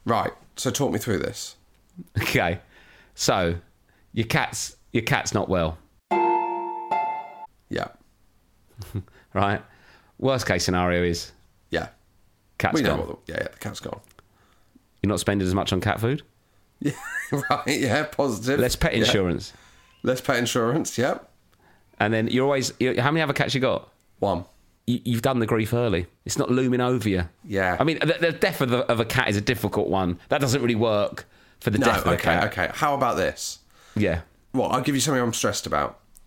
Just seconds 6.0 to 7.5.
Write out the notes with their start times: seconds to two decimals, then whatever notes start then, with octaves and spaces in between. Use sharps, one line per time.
6.11 F4 A#4 F5 A5
6.91 F5 A5